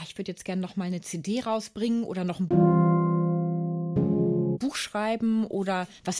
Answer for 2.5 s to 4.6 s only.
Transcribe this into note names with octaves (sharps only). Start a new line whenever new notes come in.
E3 G3 C4 F4
C#3 F3 G#3